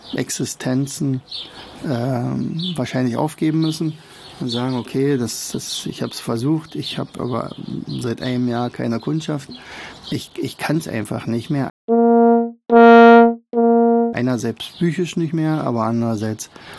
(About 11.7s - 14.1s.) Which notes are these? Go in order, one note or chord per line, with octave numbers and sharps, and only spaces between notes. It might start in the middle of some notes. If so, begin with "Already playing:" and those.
A#3
A#3
A#3